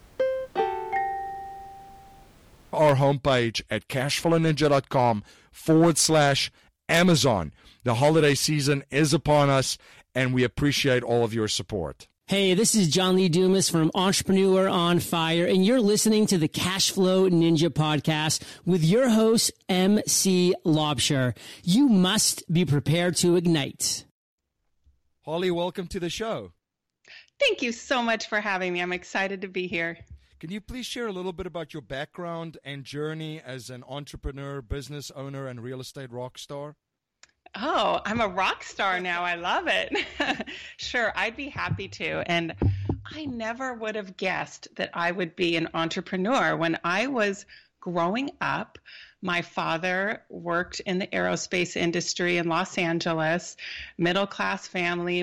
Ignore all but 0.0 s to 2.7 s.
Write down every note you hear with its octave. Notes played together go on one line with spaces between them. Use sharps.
C5
F#4 G4 A4
G5 A#6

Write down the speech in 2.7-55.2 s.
our homepage at cashflowninja.com forward slash Amazon. The holiday season is upon us and we appreciate all of your support. Hey, this is John Lee Dumas from Entrepreneur on Fire, and you're listening to the Cashflow Ninja podcast with your host, MC Laubscher. You must be prepared to ignite. Holly, welcome to the show. Thank you so much for having me. I'm excited to be here. Can you please share a little bit about your background and journey as an entrepreneur, business owner, and real estate rock star? Oh, I'm a rock star now. I love it. sure, I'd be happy to. And I never would have guessed that I would be an entrepreneur. When I was growing up, my father worked in the aerospace industry in Los Angeles, middle class family.